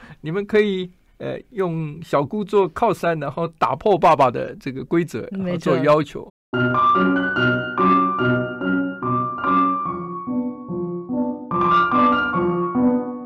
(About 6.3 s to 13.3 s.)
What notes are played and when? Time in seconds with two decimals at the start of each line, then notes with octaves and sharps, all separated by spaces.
6.53 B2 F6
6.74 D6
6.94 F#3 C#4 F6
7.16 F#6
7.36 B2 F6
7.78 F#3 C#4 D6
8.19 B2 F6
8.60 F#3 C#4 F6
9.02 B2 D6
9.38 F6
9.44 F#3 C#4 D6
9.85 F3 C#6
10.27 B3 D4
10.68 F3
11.09 B3 D4
11.51 F3 D6
11.61 D6
11.71 F6
11.91 B3 D4 D6
12.12 F6
12.33 F3 C#6
12.75 B3 D4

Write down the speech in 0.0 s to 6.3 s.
你们可以呃用小姑做靠山，然后打破爸爸的这个规则，然后做要求。